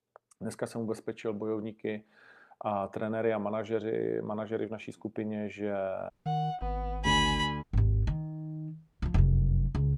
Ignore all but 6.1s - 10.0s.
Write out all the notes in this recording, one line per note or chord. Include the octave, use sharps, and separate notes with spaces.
D#3 F#5
G#1 B3
D2 D3 G#5 B5
G#1 D#2
D#3
D3 F3
F1 F#2
C#2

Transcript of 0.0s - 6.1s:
dneska jsem ubezpečil bojovníky a trenéry a manažeři, manažery v naší skupině, že